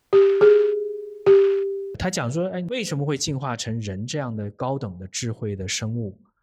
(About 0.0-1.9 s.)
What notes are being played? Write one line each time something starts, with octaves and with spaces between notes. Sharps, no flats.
G4
G#4
G4